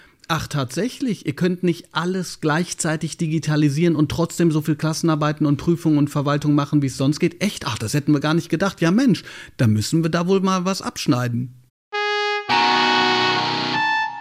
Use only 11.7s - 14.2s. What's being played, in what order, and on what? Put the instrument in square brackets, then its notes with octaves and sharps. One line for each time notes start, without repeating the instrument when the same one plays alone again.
[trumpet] G#4
[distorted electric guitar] B2 D#3 [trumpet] F#4 [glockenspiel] G#5 A#5
[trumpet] A5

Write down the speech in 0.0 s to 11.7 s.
Ach, tatsächlich, ihr könnt nicht alles gleichzeitig digitalisieren und trotzdem so viel Klassenarbeiten und Prüfungen und Verwaltung machen, wie es sonst geht. Echt? Ach, das hätten wir gar nicht gedacht. Ja, Mensch, da müssen wir da wohl mal was abschneiden.